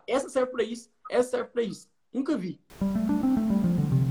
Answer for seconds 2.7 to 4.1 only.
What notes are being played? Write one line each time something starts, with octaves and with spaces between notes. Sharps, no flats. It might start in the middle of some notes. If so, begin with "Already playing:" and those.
G3
A3
D4
C4
A3
G3
F3
D3
C3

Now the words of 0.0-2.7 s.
essa serve para isso, essa serve para isso. Nunca vi.